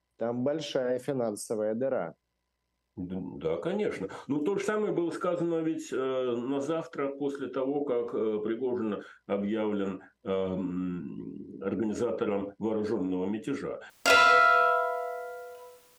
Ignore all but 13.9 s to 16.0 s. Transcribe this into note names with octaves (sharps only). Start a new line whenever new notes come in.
B4 E5 F5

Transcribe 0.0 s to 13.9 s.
Там большая финансовая дыра. Да, конечно. Ну, то же самое было сказано ведь э, на завтра после того, как э, Пригожин объявлен э, организатором вооруженного мятежа.